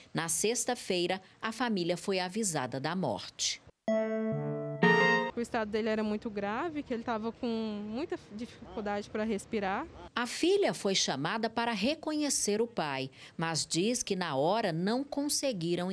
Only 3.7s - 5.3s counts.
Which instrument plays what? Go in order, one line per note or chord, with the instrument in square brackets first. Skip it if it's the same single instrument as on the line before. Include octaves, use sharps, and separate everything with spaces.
[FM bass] A3 [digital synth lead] E5
[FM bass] D3
[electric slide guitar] F3 A4 [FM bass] A#3 [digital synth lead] G#4 [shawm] A#5
[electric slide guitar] C5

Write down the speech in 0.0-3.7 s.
Na sexta-feira, a família foi avisada da morte.